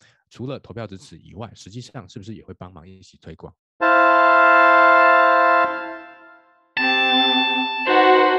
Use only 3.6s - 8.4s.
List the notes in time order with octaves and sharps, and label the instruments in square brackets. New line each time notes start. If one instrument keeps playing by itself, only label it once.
[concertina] E4 C5 F5 A5
[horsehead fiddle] C4 G4 [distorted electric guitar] A5
[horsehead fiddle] D#4 B4 [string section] F#4 [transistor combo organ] C5